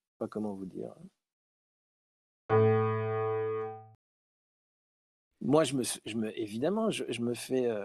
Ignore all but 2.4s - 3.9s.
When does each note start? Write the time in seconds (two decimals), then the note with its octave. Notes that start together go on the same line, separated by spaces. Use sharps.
2.50 A2